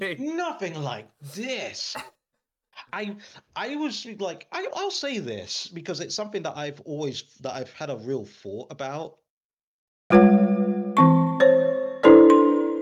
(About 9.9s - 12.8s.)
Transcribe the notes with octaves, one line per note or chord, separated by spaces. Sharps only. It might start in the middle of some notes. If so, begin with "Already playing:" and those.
G3 G#3 F4 B4 C#5 F#5
E3 C4 C#6
C5 C#5
D4 E4 A4 B4 C5 D5
C6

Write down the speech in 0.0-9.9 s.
nothing, nothing like this. I I was like I I'll say this because it's something that I've always that I've had a real thought about.